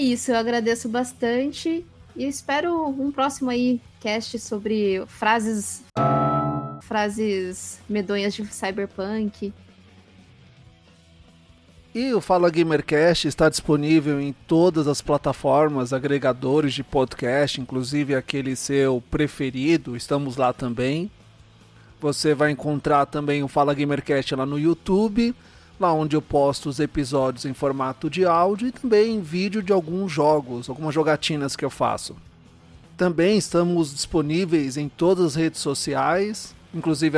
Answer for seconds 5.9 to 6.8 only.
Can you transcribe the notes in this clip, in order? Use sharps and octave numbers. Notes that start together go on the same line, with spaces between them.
D2 C#3 E5